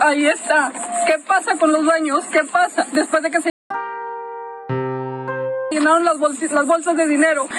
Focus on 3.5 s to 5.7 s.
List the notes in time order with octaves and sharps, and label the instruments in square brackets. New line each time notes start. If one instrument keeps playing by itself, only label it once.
[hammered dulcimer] G4 A#4
[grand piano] C3
[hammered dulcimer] C5